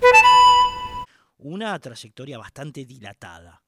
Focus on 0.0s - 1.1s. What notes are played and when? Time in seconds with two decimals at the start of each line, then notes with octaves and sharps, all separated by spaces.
0.03 B4
0.13 A5
0.23 B5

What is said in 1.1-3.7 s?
una trayectoria bastante dilatada.